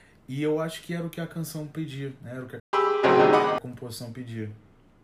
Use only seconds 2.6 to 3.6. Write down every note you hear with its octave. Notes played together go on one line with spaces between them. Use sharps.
G4 G#4 B5 D6 E6
A#1 A2 C#3 F#3 C4 G#4
D#3 E3 G3 A#3 D#4
D#5 F#5 B5 D6 D#6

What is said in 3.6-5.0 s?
composição pedia.